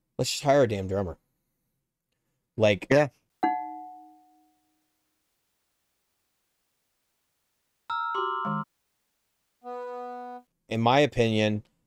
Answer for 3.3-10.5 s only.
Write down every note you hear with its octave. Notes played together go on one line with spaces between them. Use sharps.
D#4 F#5
A#5 E6 F6
F#4 G4 C6 D6
D#3 G#3
B3